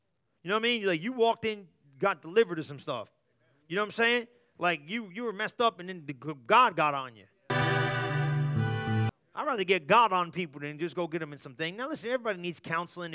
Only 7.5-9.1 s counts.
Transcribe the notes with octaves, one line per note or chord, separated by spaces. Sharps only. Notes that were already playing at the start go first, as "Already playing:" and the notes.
Already playing: B2 D3 B3 E4 G4 D5
B2
D3
A2 A3 G4 B4
A2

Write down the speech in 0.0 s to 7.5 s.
You know what I mean? Like you walked in, got delivered to some stuff. You know what I'm saying? Like you you were messed up, and then the, God got on you.